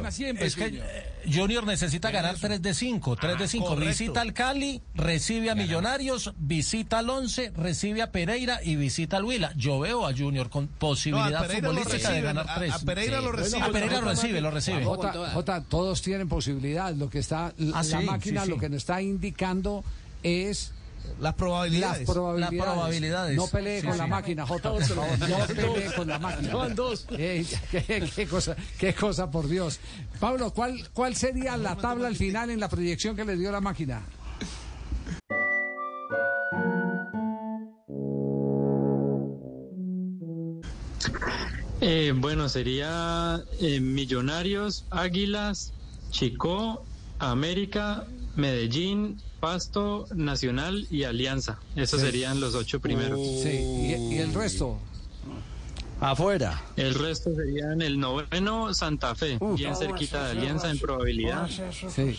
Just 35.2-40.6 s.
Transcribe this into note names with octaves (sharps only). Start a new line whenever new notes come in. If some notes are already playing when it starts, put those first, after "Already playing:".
C4 F#4 D5 B6
D6
B4 C#5 F5 F#6
F3 F#3 A#3
A3
C#2
C2
F#3
E3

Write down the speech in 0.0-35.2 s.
Gana siempre. Es que Junior. eh, Junior necesita ganar 3 de 5, 3 de 5. correcto. Visita al Cali, recibe a Millonarios, visita al Once, recibe a Pereira y visita al Huila. Yo veo a Junior con No, posibilidad futbolística de ganar a- 3. a Pereira lo reciben. A Pereira lo recibe, lo recibe. Jota, todos tienen posibilidad. Lo que está, la Ah, máquina lo que nos está indicando es Las las probabilidades. probabilidades. Las probabilidades. No pelee Sí, con sí. la máquina, Jota, por favor. No pelee con la máquina. Van dos. Eh, qué, qué cosa, qué cosa, por Dios. Pablo, ¿cuál, ¿cuál sería la tabla al final en la proyección que le dio la máquina?